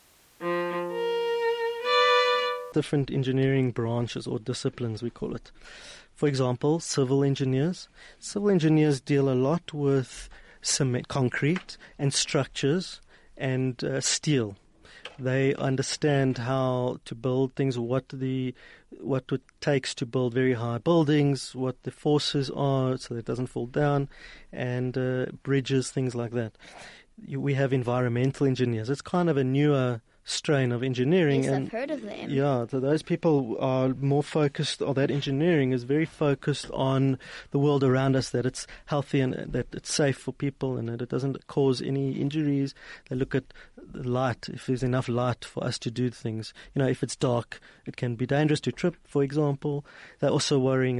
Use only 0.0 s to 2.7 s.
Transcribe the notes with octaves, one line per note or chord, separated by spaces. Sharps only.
F3
A#4
B4 D5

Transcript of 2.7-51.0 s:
different engineering branches or disciplines, we call it. For example, civil engineers. Civil engineers deal a lot with cement, concrete and structures and uh, steel. They understand how to build things, what the what it takes to build very high buildings, what the forces are, so it doesn't fall down, and uh, bridges, things like that. We have environmental engineers. It's kind of a newer strain of engineering, Yes, and I've heard of them. yeah, so those people are more focused, or that engineering is very focused on the world around us, that it's healthy and that it's safe for people and that it doesn't cause any injuries. They look at the light, if there's enough light for us to do things. You know, if it's dark, it can be dangerous to trip, for example. They're also worrying